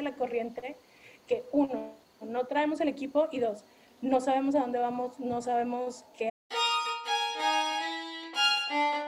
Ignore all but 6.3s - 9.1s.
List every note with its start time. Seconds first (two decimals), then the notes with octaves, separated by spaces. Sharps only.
6.50 A#4 D#6
7.03 A#4 G#5
7.36 D#4 G#5
7.79 E4
8.34 G#5 F6
8.69 D4